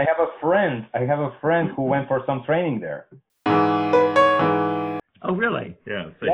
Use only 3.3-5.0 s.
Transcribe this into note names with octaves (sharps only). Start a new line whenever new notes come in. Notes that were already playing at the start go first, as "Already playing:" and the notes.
G#2 E3
B4
C#5
G#2 E3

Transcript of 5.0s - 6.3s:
Oh, really? Yeah. So yeah.